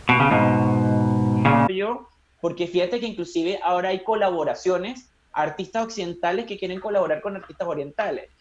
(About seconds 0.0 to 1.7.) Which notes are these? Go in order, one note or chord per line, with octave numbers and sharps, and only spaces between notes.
B2
C#3
G#2 B2
A#2 C#3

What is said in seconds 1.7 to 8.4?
yo, porque fíjate que inclusive ahora hay colaboraciones, artistas occidentales que quieren colaborar con artistas orientales.